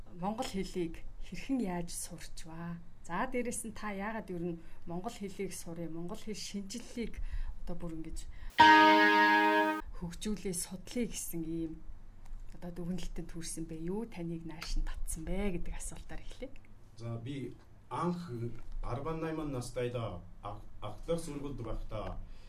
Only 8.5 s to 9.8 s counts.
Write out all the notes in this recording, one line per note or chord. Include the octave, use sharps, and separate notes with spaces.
G#3 D#4 A#5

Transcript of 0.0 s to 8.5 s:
монгол хэлийг хэрхэн яаж сурч ба? За дээрэс нь та яагаад ер нь монгол хэлийг сурыг, монгол хэл шинжиллийг одоо бүр ингэж